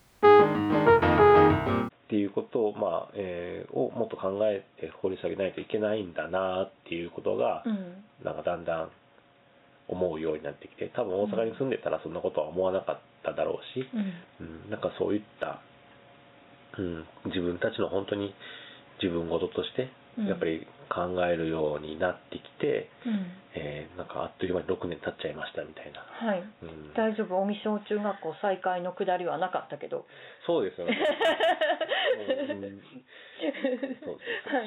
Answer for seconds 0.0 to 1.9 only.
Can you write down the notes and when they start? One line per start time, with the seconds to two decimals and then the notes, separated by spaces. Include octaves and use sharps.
0.23 G#2 G#4
0.39 D#3 G#3 D4
0.55 G#2
0.70 D#3 G#3 D4
0.87 F1 A#4
1.02 F2 D#3 A#3 D#4
1.18 F1 G#4
1.34 F2 D#3 A#3 D#4
1.50 C2
1.66 A#2 G3 C4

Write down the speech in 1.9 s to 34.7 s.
っていうことを、まあ、えーをもっと考えて掘り下げないといけないんだなっていうことが、うん。なんかだんだん思うようになってきて、多分大阪に住んでたらそんなことは思わなかっただろうし、うん。うん、なんかそういった、うん、自分たちの本当に自分事としてうんやっぱり考えるようになってきて、うん。えーなんかあっという間に6年経っちゃいましたみたいな。はい。うん、大丈夫？小木小中学校再開のくだりはなかったけど。そうですよね。うん。そうですはい。